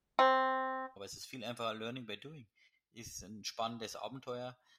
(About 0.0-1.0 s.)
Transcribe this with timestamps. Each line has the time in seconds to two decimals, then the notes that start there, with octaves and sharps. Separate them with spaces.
0.19 C4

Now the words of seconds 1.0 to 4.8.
Aber es ist viel einfacher Learning by Doing. Ist ein spannendes Abenteuer